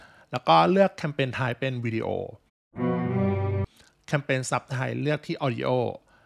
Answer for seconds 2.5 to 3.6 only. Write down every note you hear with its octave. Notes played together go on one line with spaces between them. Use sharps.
B2 F3
G2 B2 G3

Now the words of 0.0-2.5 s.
แล้วก็เลือกแคมเปญไทยเป็นวิดีโอ